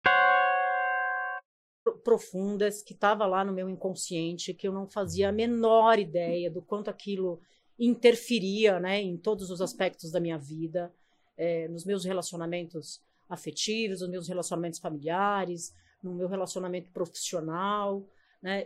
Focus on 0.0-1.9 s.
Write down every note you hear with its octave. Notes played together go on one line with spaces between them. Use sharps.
C5 C#5 F#5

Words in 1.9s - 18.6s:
profundas que estava lá no meu inconsciente que eu não fazia a menor ideia do quanto aquilo interferia, né, em todos os aspectos da minha vida, é, nos meus relacionamentos afetivos, nos meus relacionamentos familiares, no meu relacionamento profissional, né?